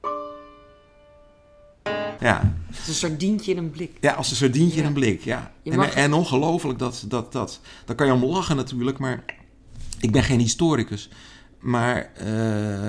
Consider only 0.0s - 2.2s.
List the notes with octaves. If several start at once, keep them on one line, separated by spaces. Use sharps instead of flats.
D4 G#4 D5 C6 D6
F2 A2 D3 G#3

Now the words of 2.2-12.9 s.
ja. Het is een sardientje in een blik. Ja, als een sardientje in een blik, ja. En ongelooflijk dat, dat, dat... Daar kan je om lachen natuurlijk, maar... Ik ben geen historicus. Maar eh,